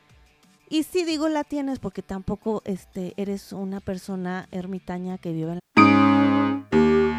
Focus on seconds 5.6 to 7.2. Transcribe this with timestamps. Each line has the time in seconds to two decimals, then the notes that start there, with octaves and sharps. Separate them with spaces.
5.77 G#2 C#4 D#6 D7
6.72 D#2 G4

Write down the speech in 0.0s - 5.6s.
Y si digo la tienes porque tampoco este, eres una persona ermitaña que vive en